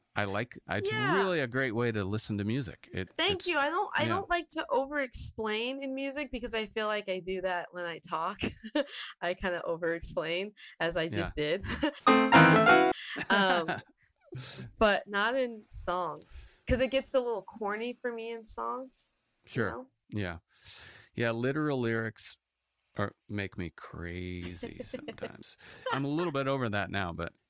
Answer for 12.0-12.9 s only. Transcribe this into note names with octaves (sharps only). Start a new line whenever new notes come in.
A3 C4 D#6
D#3 E3 C4 F5 A#5
A3 E5
E4 F#4 B4 F5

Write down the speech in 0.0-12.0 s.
I like. It's Yeah. really a great way to listen to music. It, Thank you. I don't I yeah. don't like to over explain in music because I feel like I do that when I talk. I kind of over explain as I just did.